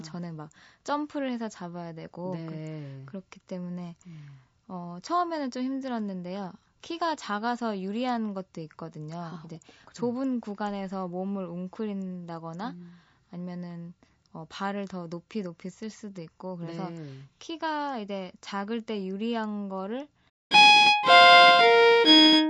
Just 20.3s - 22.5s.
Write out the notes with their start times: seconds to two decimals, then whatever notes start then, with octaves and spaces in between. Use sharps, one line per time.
20.53 G#5
21.05 C5 F5
21.62 A#4
22.06 D#4 G#6